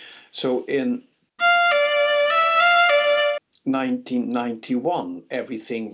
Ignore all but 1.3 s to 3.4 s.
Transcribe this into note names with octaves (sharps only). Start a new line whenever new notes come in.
F5
D5
E5
F5
D5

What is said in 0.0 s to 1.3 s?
So in